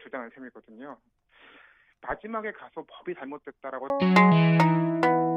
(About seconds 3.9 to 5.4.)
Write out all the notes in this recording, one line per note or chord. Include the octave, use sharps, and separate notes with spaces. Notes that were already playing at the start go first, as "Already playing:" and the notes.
Already playing: C#4
F#3
G#3
E3
D#4
B3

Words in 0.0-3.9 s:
주장한 셈이거든요. 마지막에 가서 법이 잘못됐다라고